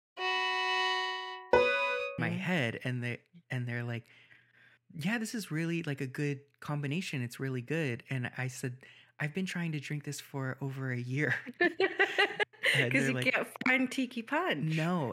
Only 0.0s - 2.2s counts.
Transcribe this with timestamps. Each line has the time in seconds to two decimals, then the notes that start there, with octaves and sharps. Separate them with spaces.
0.18 F#4 B5
1.53 B4 C#5 D#6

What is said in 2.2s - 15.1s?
my Mhm. head," and they and they're like, "Yeah, this is really like a good combination. It's really good." And I said, "I've been trying to drink this for over a year." Because you like, can't find Tiki Punch. No.